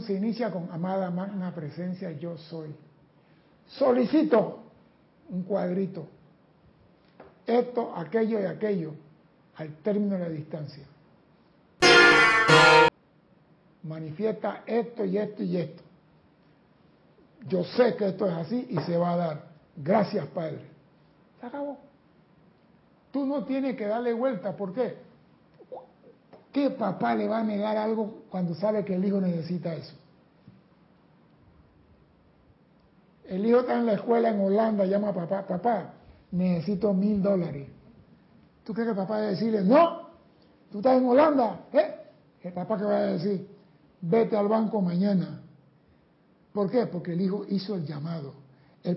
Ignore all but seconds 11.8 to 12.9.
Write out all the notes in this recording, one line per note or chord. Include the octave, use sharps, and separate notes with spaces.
G2 A#3 F4
A3
D#3 E3 A#4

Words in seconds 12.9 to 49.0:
Manifiesta esto y esto y esto. Yo sé que esto es así y se va a dar. Gracias, Padre. Se acabó. Tú no tienes que darle vuelta. ¿Por qué? ¿Qué papá le va a negar algo cuando sabe que el hijo necesita eso? El hijo está en la escuela en Holanda, llama a papá, papá, necesito mil dólares. ¿Tú crees que el papá va a decirle, no, tú estás en Holanda? ¿Eh? El papá que va a decir, vete al banco mañana. ¿Por qué? Porque el hijo hizo el llamado. El